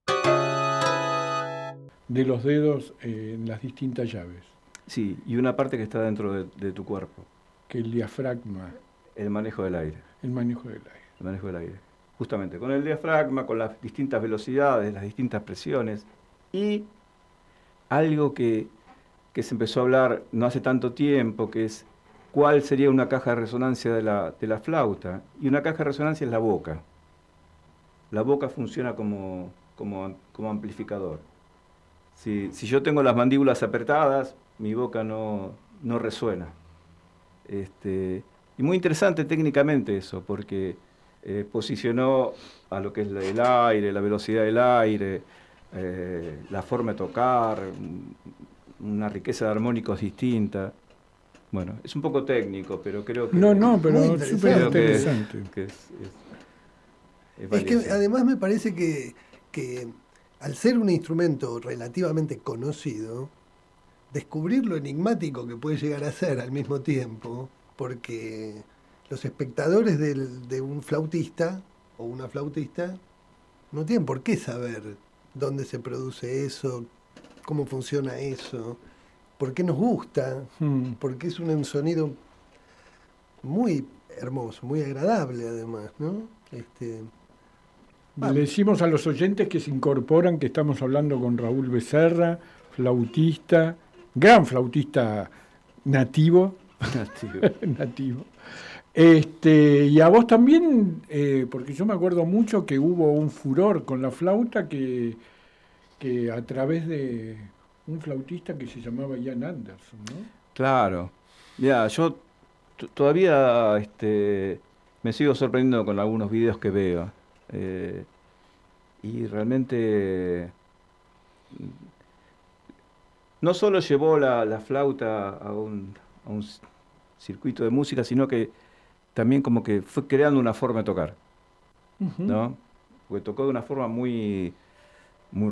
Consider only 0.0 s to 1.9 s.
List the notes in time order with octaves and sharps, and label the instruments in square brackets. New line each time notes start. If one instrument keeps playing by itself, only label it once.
[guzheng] F#4 G4 D5 [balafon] C5 [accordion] D#6 F#6
[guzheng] C#3 [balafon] F4 D#5 [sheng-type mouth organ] E5 G#5 A5
[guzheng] E4 B4 [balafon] C5